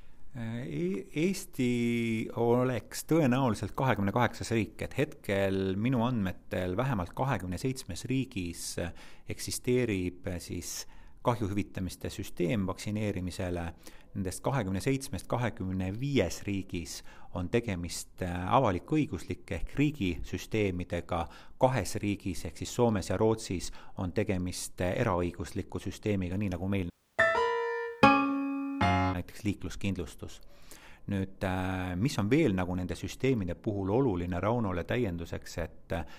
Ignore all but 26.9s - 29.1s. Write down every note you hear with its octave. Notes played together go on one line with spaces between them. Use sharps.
E5 A6
A#4 B5
C#4 D6 D#7
F#2 F5